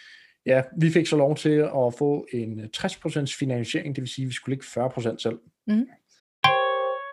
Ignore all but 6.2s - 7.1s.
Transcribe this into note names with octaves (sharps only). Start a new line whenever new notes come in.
G4 A#4 C5 C#5 G5 C6